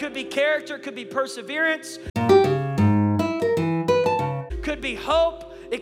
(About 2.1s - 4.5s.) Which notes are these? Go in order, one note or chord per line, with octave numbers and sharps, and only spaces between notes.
A#2
G4
C#3
G#2
E4
A#4
E3
B4
A5
C#3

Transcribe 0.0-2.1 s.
could be character, it could be perseverance,